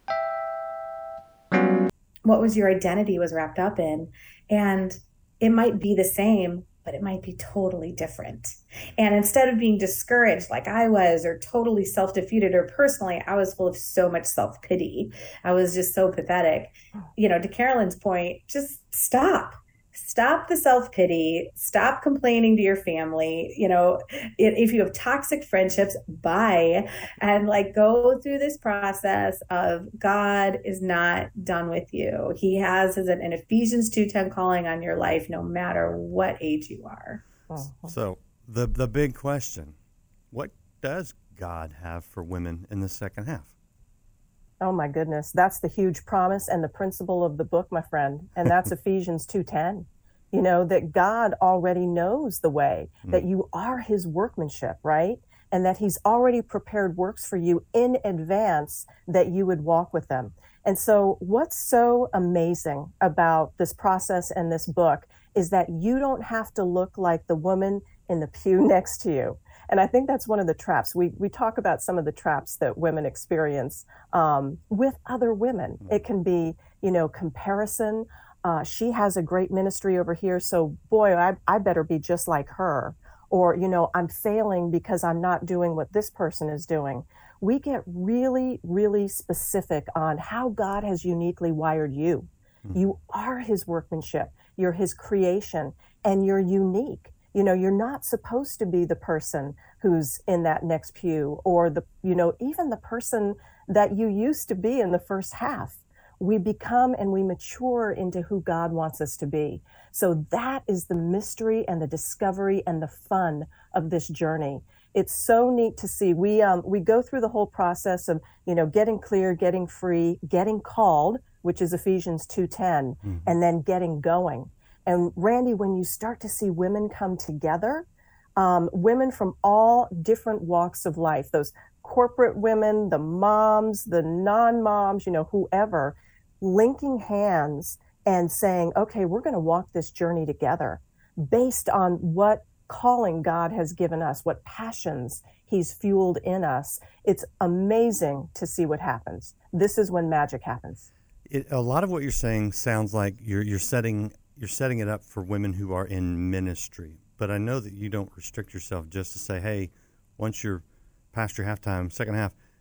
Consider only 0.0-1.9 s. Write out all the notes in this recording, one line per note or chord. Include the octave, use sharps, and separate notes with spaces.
E5 G5
F#3 G3 B3 C#4 F4 F#4